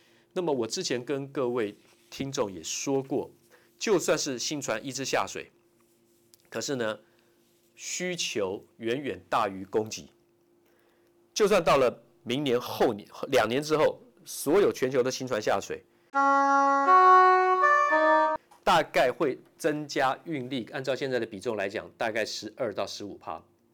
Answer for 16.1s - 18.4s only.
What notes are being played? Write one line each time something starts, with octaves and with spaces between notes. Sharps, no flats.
C#4
F#4
D5
D#4